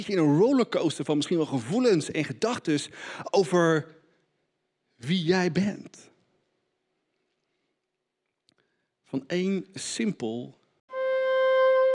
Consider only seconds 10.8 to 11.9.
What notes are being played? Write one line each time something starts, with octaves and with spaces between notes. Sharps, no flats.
C5